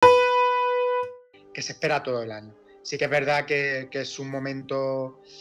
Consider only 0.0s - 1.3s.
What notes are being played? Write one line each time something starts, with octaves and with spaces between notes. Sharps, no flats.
B4